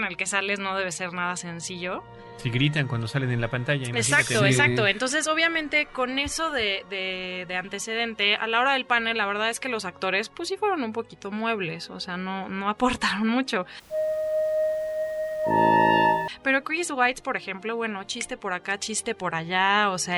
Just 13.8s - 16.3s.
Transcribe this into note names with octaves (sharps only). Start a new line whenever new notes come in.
D#5
A1 A5 A#5